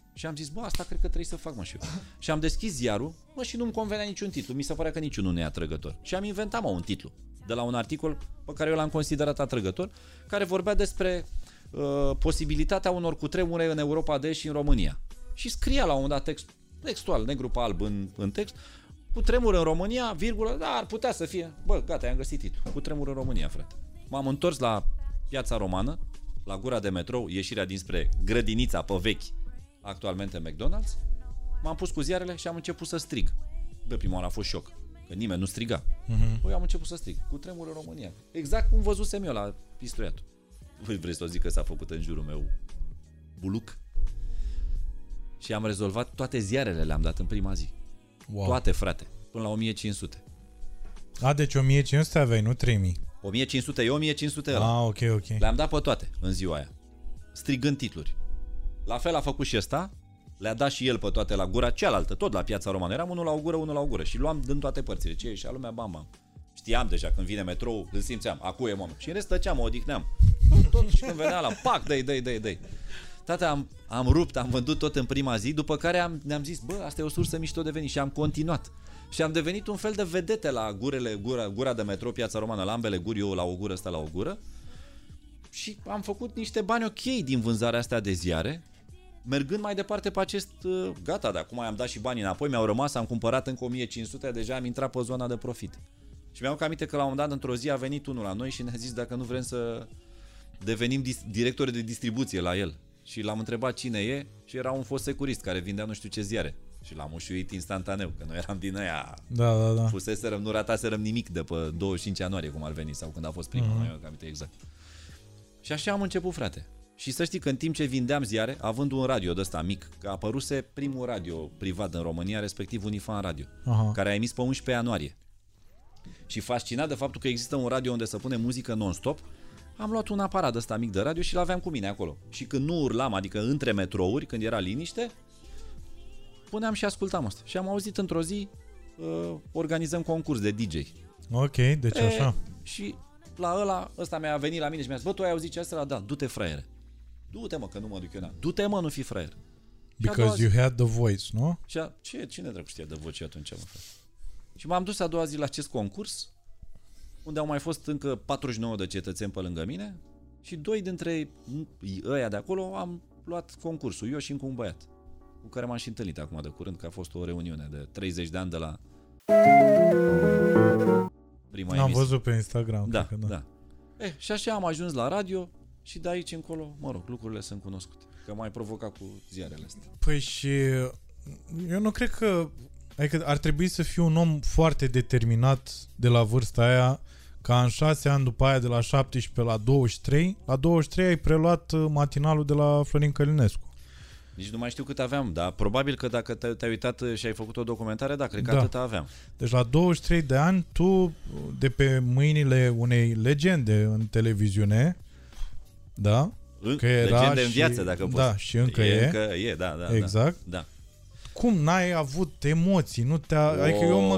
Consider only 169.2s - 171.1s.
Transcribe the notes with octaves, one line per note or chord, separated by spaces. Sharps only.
G#3 E5
C#3 F5
G#3 E5
D#5
F3 E5
F3 B4
E2
G#3
F3
A2
A2
B4
F#3 A#4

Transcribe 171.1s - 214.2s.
prima Am emisie. văzut pe Instagram. Da, că da. da. Eh, și așa am ajuns la radio și de aici încolo, mă rog, lucrurile sunt cunoscute. Că mai provoca cu ziarele astea. Păi și eu nu cred că Adică ar trebui să fii un om foarte determinat de la vârsta aia ca în șase ani după aia de la 17 la 23, la 23 ai preluat uh, matinalul de la Florin Călinescu. Nici nu mai știu cât aveam, dar probabil că dacă te- te-ai uitat și ai făcut o documentare, da, cred că Da. atât aveam. Deci la 23 de ani, tu, de pe mâinile unei legende în televiziune, da? În, Că era legende în și- viață, dacă poți. da, și încă e. Încă e, da, da. Exact. Da. da. Cum n-ai avut emoții? Nu te Adică eu mă Wow.